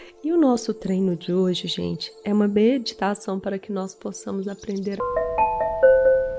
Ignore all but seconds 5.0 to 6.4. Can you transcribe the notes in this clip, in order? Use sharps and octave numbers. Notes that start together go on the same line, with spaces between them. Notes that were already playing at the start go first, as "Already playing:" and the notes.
Already playing: B4 C6
E5
A5
E5
C5
C5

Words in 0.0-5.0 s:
E o nosso treino de hoje, gente, é uma meditação para que nós possamos aprender